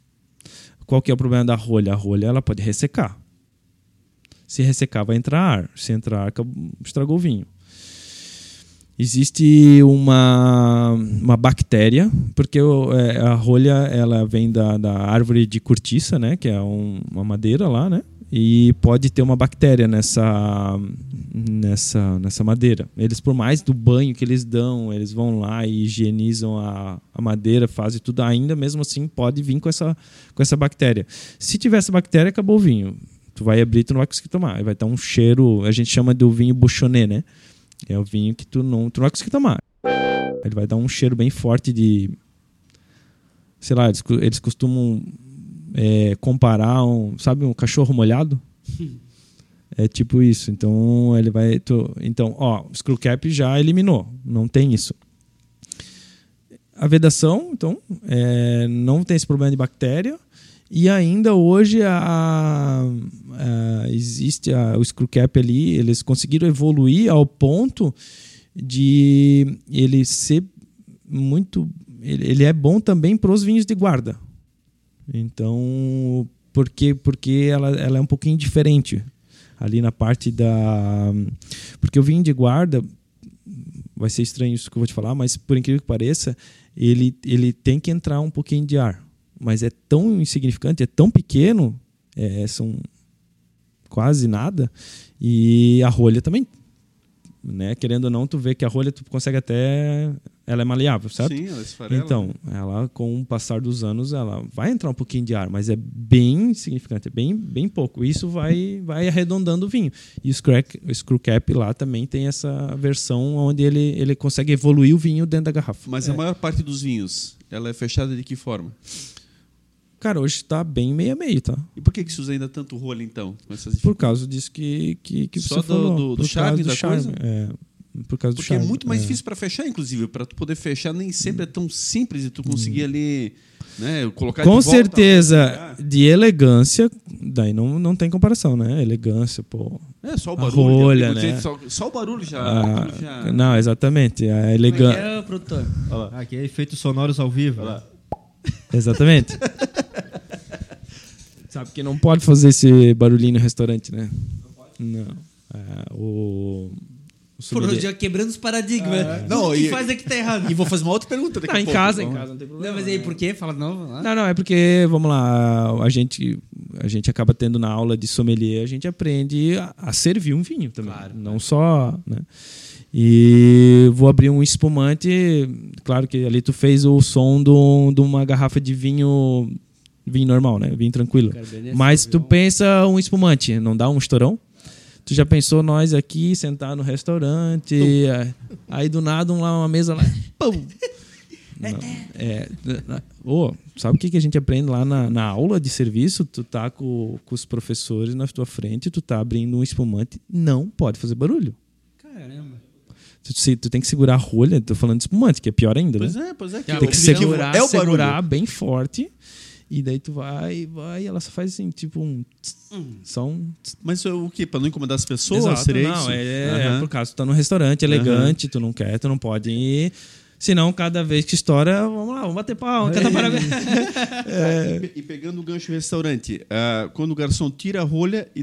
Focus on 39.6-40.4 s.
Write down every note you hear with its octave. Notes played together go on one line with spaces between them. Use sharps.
C2 G4 B4 G5 E6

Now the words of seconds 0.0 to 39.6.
Qual que é o problema da rolha? A rolha ela pode ressecar. Se ressecar vai entrar ar. Se entrar ar, estragou o vinho. Existe uma, uma bactéria, porque é, a rolha ela vem da, da árvore de cortiça, né, que é um- uma madeira lá, né, e pode ter uma bactéria nessa, nessa, nessa madeira. Eles, por mais do banho que eles dão, eles vão lá e higienizam a, a madeira, fazem tudo, ainda mesmo assim pode vir com essa, com essa bactéria. Se tiver essa bactéria, acabou o vinho. Tu vai abrir, tu não vai conseguir tomar. Vai estar um cheiro, a gente chama do vinho bouchonné, né? É o vinho que tu não, tu não vai conseguir tomar.